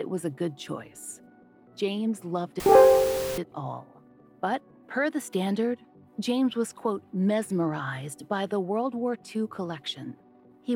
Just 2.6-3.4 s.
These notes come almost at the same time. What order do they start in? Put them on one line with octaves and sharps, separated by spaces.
G4 A4 G#5 C5